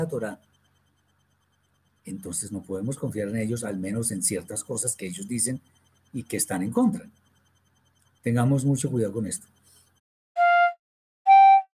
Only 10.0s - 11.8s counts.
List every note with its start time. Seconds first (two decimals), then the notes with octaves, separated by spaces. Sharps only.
10.36 F5
11.27 G5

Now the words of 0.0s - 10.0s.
la Torah, entonces no podemos confiar en ellos, al menos en ciertas cosas que ellos dicen y que están en contra. Tengamos mucho cuidado con esto.